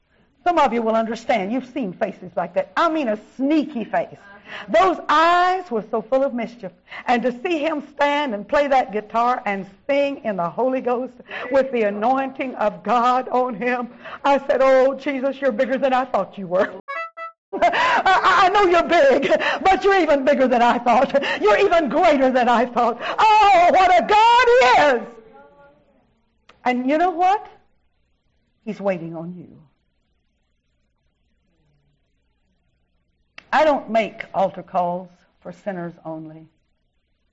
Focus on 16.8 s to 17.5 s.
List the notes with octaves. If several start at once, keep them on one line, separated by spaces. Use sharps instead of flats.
C#5
E5
E5